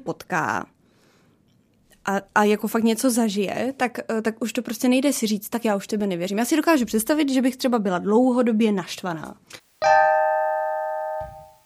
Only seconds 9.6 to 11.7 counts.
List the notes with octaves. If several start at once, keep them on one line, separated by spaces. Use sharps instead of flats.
D#5 G5 A5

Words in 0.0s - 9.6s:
potká a, a jako fakt něco zažije, tak, uh, tak už to prostě nejde si říct, tak já už tebe nevěřím. Já si dokážu představit, že bych třeba byla dlouhodobě naštvaná.